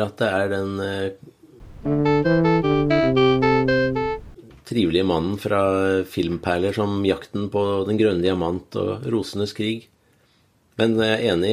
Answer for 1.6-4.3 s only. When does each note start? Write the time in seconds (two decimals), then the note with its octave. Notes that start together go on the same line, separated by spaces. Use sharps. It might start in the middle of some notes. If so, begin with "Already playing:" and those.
1.84 D3 A3
2.05 A4
2.24 E3 C5
2.44 A4
2.63 D3 G4
2.90 E4
3.03 C3
3.17 G4
3.42 A4
3.68 C5
3.96 A4